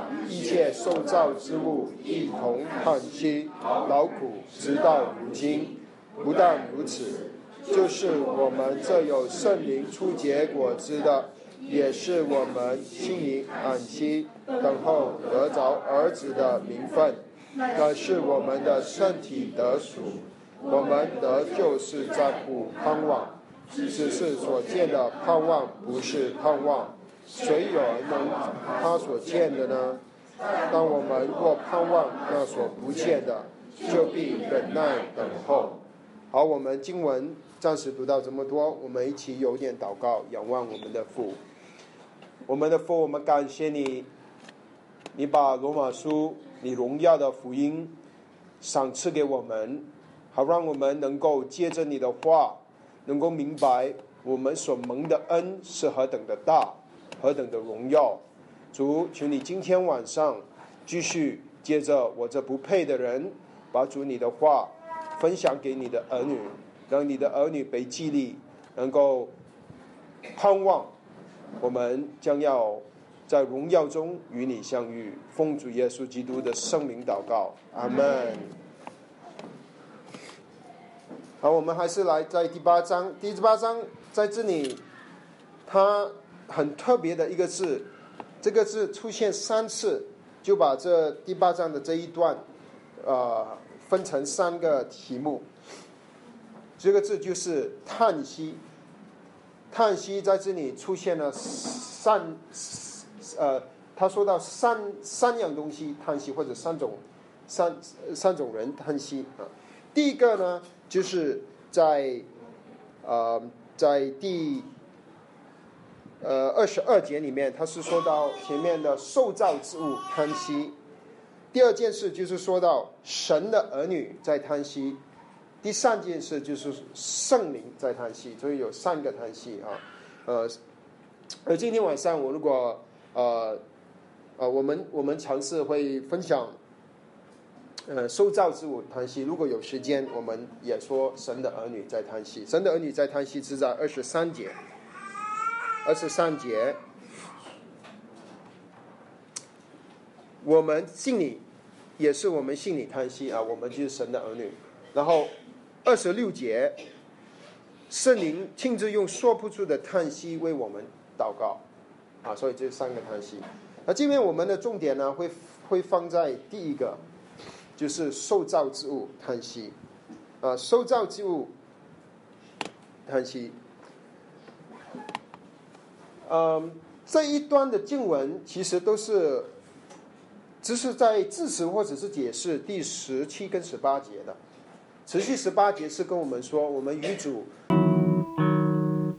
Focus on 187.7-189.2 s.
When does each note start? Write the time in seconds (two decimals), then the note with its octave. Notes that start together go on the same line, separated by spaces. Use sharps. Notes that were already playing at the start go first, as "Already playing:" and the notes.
Already playing: E2 D#3 F#3 E4
188.38 D#3 F#3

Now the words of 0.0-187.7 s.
一切受造之物一同叹息劳苦，直到如今。不但如此。就是我们这有圣灵出结果子的，也是我们心里安息等候得着儿子的名分，可是我们的身体得赎。我们得救是在乎盼望，只是所见的盼望不是盼望。谁有能他所见的呢？当我们若盼望那所不见的，就必忍耐等候。好，我们经文。暂时读到这么多，我们一起有点祷告，仰望我们的父。我们的父，我们感谢你，你把罗马书你荣耀的福音赏赐给我们，好让我们能够接着你的话，能够明白我们所蒙的恩是何等的大，何等的荣耀。主，求你今天晚上继续接着我这不配的人，把主你的话分享给你的儿女。让你的儿女被激励，能够盼望我们将要在荣耀中与你相遇。奉主耶稣基督的圣名祷告，阿门。好，我们还是来在第八章，第八章在这里，它很特别的一个字，这个字出现三次，就把这第八章的这一段，呃，分成三个题目。这个字就是叹息，叹息在这里出现了三，呃，他说到三三样东西叹息，或者三种三三种人叹息啊。第一个呢，就是在呃在第呃二十二节里面，他是说到前面的受造之物叹息。第二件事就是说到神的儿女在叹息。第三件事就是圣灵在叹息，所以有三个叹息啊，呃，而今天晚上我如果呃呃，我们我们尝试会分享，呃，受造之物叹息。如果有时间，我们也说神的儿女在叹息。神的儿女在叹息是在二十三节，二十三节，我们信你也是我们信你叹息啊，我们就是神的儿女，然后。二十六节，圣灵亲自用说不出的叹息为我们祷告，啊，所以这三个叹息。那今天我们的重点呢，会会放在第一个，就是受造之物叹息，啊，受造之物叹息。嗯，这一段的经文其实都是，只是在字词或者是解释第十七跟十八节的。持续十八节是跟我们说，我们与主